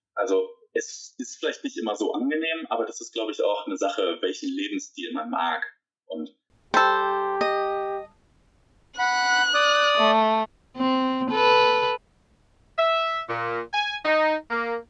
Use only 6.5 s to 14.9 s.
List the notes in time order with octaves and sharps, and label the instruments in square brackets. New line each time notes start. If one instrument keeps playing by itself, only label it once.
[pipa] G3 A4 [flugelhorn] G4 [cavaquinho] C5
[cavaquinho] D#5
[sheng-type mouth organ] F#5 B5 [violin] F#6
[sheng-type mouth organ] D5 D#6
[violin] A3
[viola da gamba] C4
A4 B4
[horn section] E5
A#2
G#5
D#4
A#3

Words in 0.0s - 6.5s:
Also es ist vielleicht nicht immer so angenehm, aber das ist, glaube ich, auch eine Sache, welchen Lebensstil man mag. Und